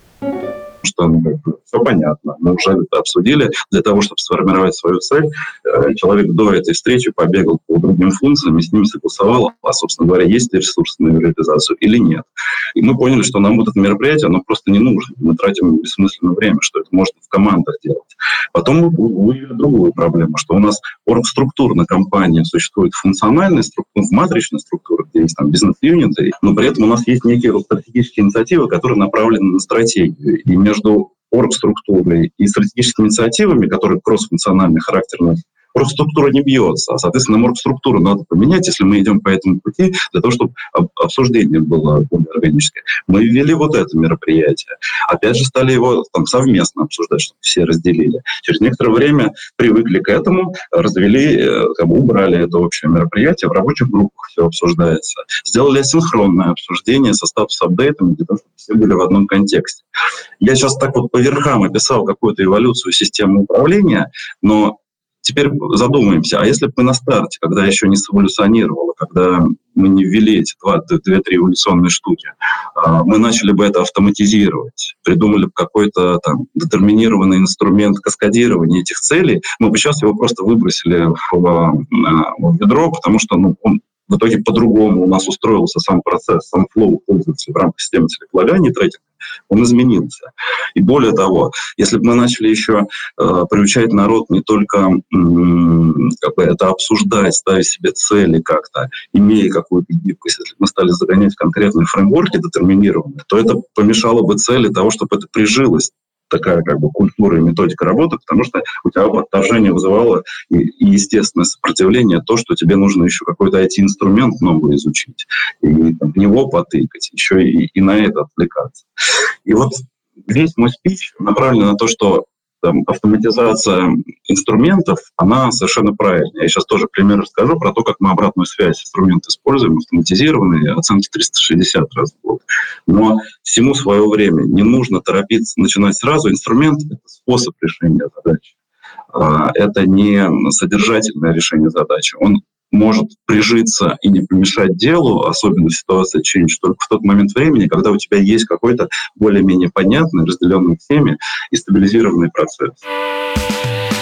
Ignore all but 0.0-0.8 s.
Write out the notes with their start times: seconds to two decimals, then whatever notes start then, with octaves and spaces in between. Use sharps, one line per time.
0.22 C#4
0.32 F#4
0.43 D5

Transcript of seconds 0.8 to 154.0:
что ну, все понятно. Мы уже это обсудили. Для того, чтобы сформировать свою цель, э, человек до этой встречи побегал по другим функциям и с ними согласовал, а, собственно говоря, есть ли ресурсы на реализацию или нет. И мы поняли, что нам вот это мероприятие, оно просто не нужно. Мы тратим бессмысленное время, что это можно в командах делать. Потом мы увидели другую проблему, что у нас оргструктурно компания существует функциональной структуре, в матричной структуре, где есть там бизнес-юниты, но при этом у нас есть некие стратегические инициативы, которые направлены на стратегию. И между оргструктурой и стратегическими инициативами, которые кроссфункциональный характер носят, структура не бьется, а, соответственно, структуру надо поменять, если мы идем по этому пути, для того, чтобы обсуждение было более органическое. Мы ввели вот это мероприятие. Опять же, стали его там совместно обсуждать, чтобы все разделили. Через некоторое время привыкли к этому, развели, э, как бы убрали это общее мероприятие, в рабочих группах все обсуждается. Сделали асинхронное обсуждение со статус-апдейтами, для того, чтобы все были в одном контексте. Я сейчас так вот по верхам описал какую-то эволюцию системы управления, но Теперь задумаемся, а если бы мы на старте, когда еще не эволюционировало, когда мы не ввели эти две-три эволюционные штуки, а, мы начали бы это автоматизировать, придумали бы какой-то там детерминированный инструмент каскадирования этих целей, мы бы сейчас его просто выбросили в, в ведро, потому что ну, он в итоге по-другому у нас устроился сам процесс, сам флоу пользователя в рамках системы целеполагания трекинга он изменился. И более того, если бы мы начали еще э, приучать народ не только э, как бы это обсуждать, ставить себе цели как-то, имея какую-то гибкость, если бы мы стали загонять конкретные фреймворки детерминированные, то это помешало бы цели того, чтобы это прижилось такая как бы культура и методика работы, потому что у тебя отторжение вызывало и, и естественное сопротивление то, что тебе нужно еще какой-то IT-инструмент новый изучить, и там, в него потыкать, еще и, и на это отвлекаться. И вот весь мой спич направлен на то, что там, автоматизация инструментов, она совершенно правильная. Я сейчас тоже пример расскажу про то, как мы обратную связь инструмент используем, автоматизированные, оценки 360 раз в год. Но всему свое время. Не нужно торопиться начинать сразу. Инструмент– это способ решения задачи. А, это не содержательное решение задачи. Он может прижиться и не помешать делу, особенно в ситуации change, только в тот момент времени, когда у тебя есть какой-то более-менее понятный, разделенный всеми и стабилизированный процесс.